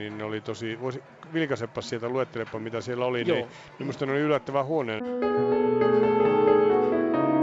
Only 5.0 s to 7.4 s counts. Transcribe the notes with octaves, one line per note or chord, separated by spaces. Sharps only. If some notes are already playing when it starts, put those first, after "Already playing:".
Already playing: B3
G#4
B2
A4
A3 G#4
A4
G#4
D#3 A4
G#4
B3 F#4
E4
C#3 D#4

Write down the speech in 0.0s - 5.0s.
niin ne oli tosi, voisi vilkaisepa sieltä, luettelepa mitä siellä oli, Joo. niin minusta ne oli yllättävän huoneen